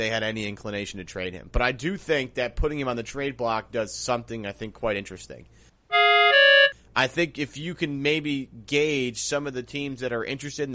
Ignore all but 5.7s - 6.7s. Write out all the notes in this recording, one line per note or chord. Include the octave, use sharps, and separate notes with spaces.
G#4 F5
C#5 D5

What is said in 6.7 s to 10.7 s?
I think if you can maybe gauge some of the teams that are interested and